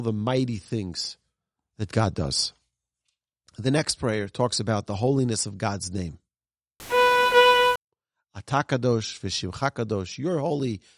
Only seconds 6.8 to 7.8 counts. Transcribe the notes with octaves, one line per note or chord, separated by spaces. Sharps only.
B4
B4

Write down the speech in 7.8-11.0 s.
Atakadosh v'shimchakadosh. You're holy.